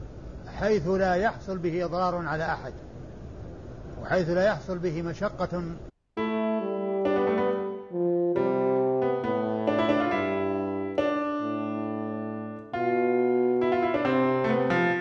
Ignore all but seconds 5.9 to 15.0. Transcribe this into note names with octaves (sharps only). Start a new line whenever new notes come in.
A3 E4
G3
D4
B3
A3
B3
F3
C3 G3
B3
A2 B3
D4
E4
D4
F4
G2 E4
D4
A2
B2 F4
E4
F4
E4
D4
C3 C4
A3
B3
F3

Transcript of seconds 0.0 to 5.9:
حيث لا يحصل به إضرار على أحد. وحيث لا يحصل به مشقة